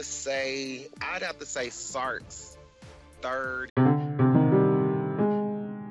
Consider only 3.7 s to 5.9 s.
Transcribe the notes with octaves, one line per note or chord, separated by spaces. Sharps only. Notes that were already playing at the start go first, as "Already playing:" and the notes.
C3
D3
C3
D#3
G3
G#3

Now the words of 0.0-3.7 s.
say I'd have to say Sark's third